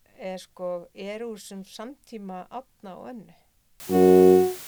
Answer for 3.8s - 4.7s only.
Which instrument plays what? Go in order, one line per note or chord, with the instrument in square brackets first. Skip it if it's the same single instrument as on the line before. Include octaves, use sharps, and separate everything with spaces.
[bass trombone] F#2 [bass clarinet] F#4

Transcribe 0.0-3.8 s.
er sko, er úr sem samtíma átna og önnu.